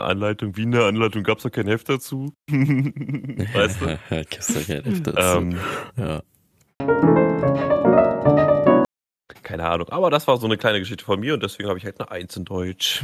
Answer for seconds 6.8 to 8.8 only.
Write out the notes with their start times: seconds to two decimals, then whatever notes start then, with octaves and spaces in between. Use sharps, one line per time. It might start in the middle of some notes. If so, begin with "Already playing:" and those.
Already playing: C#3
6.88 A#4
7.03 E3 A3
7.16 C5
7.43 C#3 C#5
7.61 C#5
7.70 D5
7.85 F#3 A#3
7.93 D#5
7.98 E5
8.25 D3 D5
8.37 D#5
8.48 D5
8.66 F#3 B3 E4 C#5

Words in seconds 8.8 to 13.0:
Keine Ahnung, aber das war so eine kleine Geschichte von mir und deswegen habe ich halt eine Eins in Deutsch.